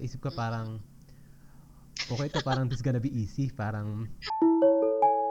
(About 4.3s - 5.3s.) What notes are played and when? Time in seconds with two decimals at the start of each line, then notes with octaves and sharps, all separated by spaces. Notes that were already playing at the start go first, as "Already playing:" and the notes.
Already playing: A5
4.42 E4
4.62 C#5
4.82 A4
5.02 G#5